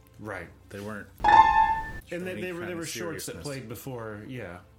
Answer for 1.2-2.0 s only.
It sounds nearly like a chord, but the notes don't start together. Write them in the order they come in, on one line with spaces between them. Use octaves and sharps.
G#5 A6 A5 C6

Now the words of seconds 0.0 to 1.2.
Right. They weren't.